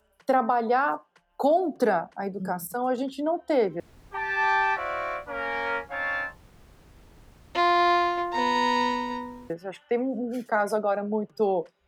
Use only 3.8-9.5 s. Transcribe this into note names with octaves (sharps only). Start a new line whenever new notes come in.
G4 A5
E4 F#4 C5 D5 E5 F5
A#3 C#4 A#4
C4 C#4 D#4 C#5 F5 A5
F4
B3 A#5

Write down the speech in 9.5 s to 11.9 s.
Eu acho que tem um, caso agora muito